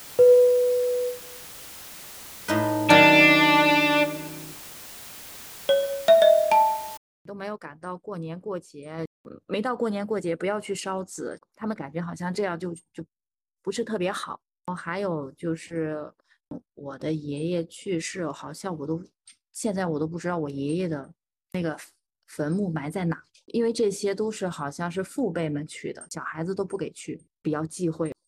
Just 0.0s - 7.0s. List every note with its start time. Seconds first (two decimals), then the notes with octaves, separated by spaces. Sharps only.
0.19 B4
2.48 A2 D#4 B4
2.90 D#3 F#3 C#4 D4
5.69 C#5
6.08 E5
6.22 D#5
6.52 A5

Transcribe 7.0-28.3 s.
都没有赶到过年过节，没到过年过节不要去烧纸。”他们感觉好像这样就就不是特别好。还有就是我的爷爷去世，好像我都现在我都不知道我爷爷的那个。坟墓埋在哪？因为这些都是好像是父辈们去的，小孩子都不给去，比较忌讳。